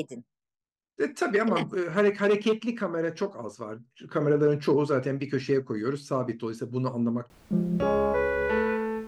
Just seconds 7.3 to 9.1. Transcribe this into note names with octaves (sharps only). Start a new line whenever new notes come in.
F3 G#3
C#2 G#3 C#4 G#4
B4
A3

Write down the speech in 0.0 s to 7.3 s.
edin. E, tabii ama e, hareketli kamera çok az var. Kameraların çoğu zaten bir köşeye koyuyoruz. Sabit dolayısıyla bunu anlamak